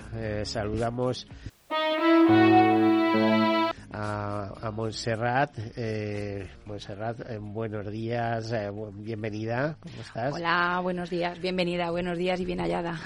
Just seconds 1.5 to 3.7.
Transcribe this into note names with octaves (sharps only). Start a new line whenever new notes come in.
D#4
E4
A2 F#4
E4
A2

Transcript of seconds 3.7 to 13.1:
a, a Montserrat. Eh, Montserrat, eh, buenos días, eh, bienvenida, ¿cómo estás? Hola, buenos días, bienvenida, buenos días y bien hallada.